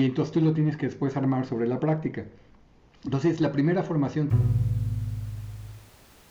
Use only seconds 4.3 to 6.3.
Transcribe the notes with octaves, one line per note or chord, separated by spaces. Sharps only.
G#1 B2 B3